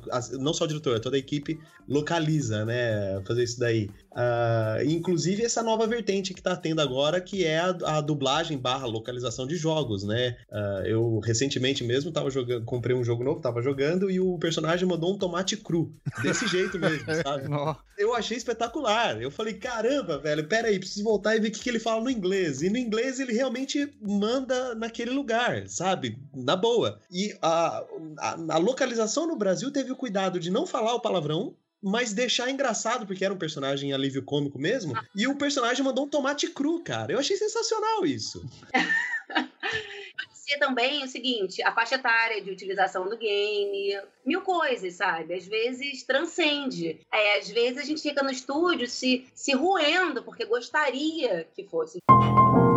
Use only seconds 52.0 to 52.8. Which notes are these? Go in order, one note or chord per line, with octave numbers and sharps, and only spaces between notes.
E1 C6
C6
C3 F3 A#3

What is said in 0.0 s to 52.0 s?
não só o diretor, toda a equipe localiza, né? Fazer isso daí. Uh, inclusive essa nova vertente que tá tendo agora, que é a, a dublagem barra localização de jogos, né? Uh, eu recentemente mesmo tava jogando, comprei um jogo novo, tava jogando e o personagem mandou um tomate cru. Desse jeito mesmo, sabe? eu achei espetacular. Eu falei, caramba, velho, pera aí, preciso voltar e ver o que, que ele fala no inglês. E no inglês ele realmente manda naquele lugar, sabe? Na boa. E a, a, a localização no Brasil teve o cuidado de não falar o palavrão, mas deixar engraçado, porque era um personagem alívio cômico mesmo, e o personagem mandou um tomate cru, cara. Eu achei sensacional isso. Também o seguinte, a faixa etária de utilização do game, mil coisas, sabe? Às vezes transcende. É, às vezes a gente fica no estúdio se, se roendo, porque gostaria que fosse